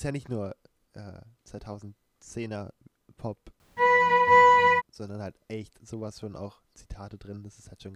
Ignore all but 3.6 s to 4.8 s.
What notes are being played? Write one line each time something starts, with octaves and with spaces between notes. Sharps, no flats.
B4
B4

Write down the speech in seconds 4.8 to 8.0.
sondern halt echt sowas von auch Zitate drin, das ist halt schon